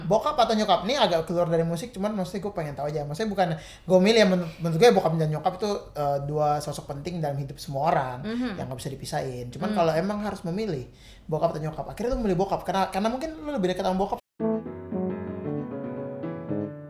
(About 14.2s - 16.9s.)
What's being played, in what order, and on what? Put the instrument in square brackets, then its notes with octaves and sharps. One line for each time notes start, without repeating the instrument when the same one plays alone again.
[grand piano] E2 E3 [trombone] A3
[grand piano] F#2 F#3
[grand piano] G#2 G#3 [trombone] F#3
[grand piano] F#2 F#3
G#2 G#3
[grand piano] A2 A3 [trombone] D3
[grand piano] B2 B3
C#3 C#4
B2 B3
C#3 C#4
E3 E4
[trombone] G#2 [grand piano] D3 D4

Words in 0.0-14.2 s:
Bokap atau nyokap? Ini agak keluar dari musik cuman maksudnya gue pengen tahu aja. Maksudnya bukan gue milih ya menurut, menurut gue bokap dan nyokap itu eh, dua sosok penting dalam hidup semua orang Mhm. yang nggak bisa dipisahin. Cuman Hmm. kalau emang harus memilih bokap atau nyokap, akhirnya lu milih bokap karena karena mungkin lu lebih dekat sama bokap